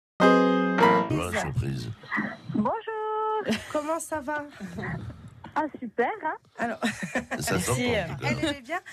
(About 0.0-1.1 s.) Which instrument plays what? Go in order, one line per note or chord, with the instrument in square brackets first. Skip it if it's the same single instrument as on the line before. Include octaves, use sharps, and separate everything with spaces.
[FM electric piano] F#3 C4 B4 [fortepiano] G#4 C5 D#5
[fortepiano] A1 A#3 B5